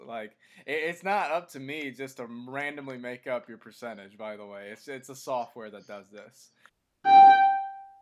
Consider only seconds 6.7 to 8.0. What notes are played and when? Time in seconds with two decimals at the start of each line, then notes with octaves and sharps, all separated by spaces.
7.07 G5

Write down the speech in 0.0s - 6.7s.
Like it's not up to me just to randomly make up your percentage. By the way, it's it's a software that does this.